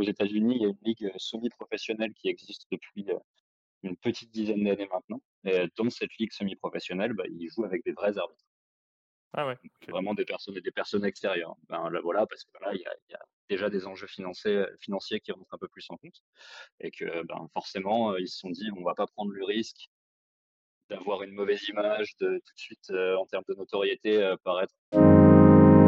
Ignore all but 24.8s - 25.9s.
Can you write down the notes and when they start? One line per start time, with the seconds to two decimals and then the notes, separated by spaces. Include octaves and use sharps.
24.94 F#2 D#3 G#3 C4 D#4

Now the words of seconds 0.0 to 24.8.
États-Unis, il y a une ligue semi-professionnelle qui existe depuis une petite dizaine d'années maintenant. Et dans cette ligue semi-professionnelle, bah, ils jouent avec des vrais arbitres. Ah ouais. Vraiment des personnes, des personnes extérieures. Ben là, voilà, parce que là, il y a, y a, déjà des enjeux financiers, financiers qui rentrent un peu plus en compte, et que ben forcément, euh, ils se sont dit, on va pas prendre le risque d'avoir une mauvaise image, de tout de suite euh, en termes de notoriété euh, paraître